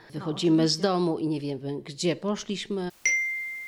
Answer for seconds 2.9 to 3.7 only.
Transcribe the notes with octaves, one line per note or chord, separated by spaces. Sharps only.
C7